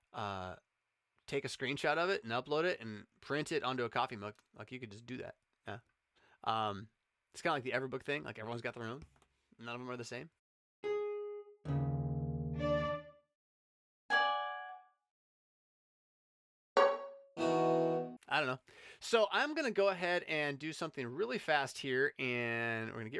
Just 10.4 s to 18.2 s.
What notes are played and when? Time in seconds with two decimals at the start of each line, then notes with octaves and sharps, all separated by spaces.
10.84 G#4
11.65 D#2 C#3
12.56 D4 D5
14.10 D5 F#5 G#5
16.77 C#5
17.37 B2 D#3 E3 F#4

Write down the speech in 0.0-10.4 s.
uh, take a screenshot of it and upload it and print it onto a coffee mug. Like you could just do that. Yeah. Um, it's kind of like the Everbook thing. Like everyone's got their own. None of them are the same.